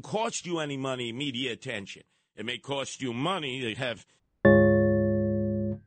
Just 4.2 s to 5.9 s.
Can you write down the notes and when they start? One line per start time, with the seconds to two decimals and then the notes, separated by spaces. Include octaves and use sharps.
4.45 D2 G#2 G#3 F4 C#5 A6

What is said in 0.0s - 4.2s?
cost you any money, media attention. It may cost you money to have